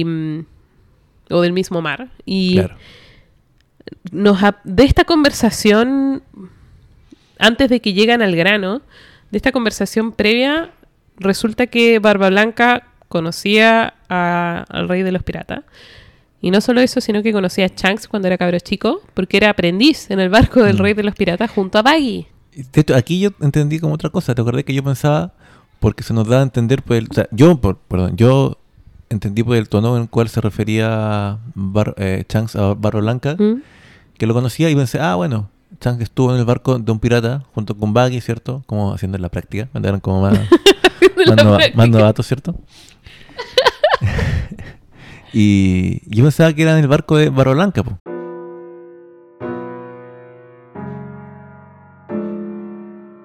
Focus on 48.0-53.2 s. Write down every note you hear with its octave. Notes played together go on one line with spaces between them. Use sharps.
F3 B3 D4
B2 F#3 B3 F4
F#2 C#3 G#3
G#2 F3 A3 D4